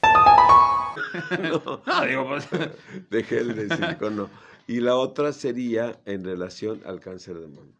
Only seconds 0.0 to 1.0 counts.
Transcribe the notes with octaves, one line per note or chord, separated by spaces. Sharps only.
A5
D#6
G#5
B5
C#6